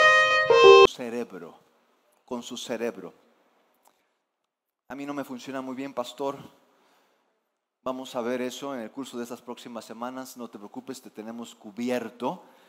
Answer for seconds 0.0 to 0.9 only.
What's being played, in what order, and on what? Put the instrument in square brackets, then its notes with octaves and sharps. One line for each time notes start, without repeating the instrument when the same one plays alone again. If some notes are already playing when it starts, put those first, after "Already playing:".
Already playing: [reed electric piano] C5 [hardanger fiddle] D#5
[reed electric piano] A#4 [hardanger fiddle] C5
[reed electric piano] G4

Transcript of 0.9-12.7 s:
cerebro? Con su cerebro. A mí no me funciona muy bien, pastor. Vamos a ver eso en el curso de estas próximas semanas. No te preocupes, te tenemos cubierto.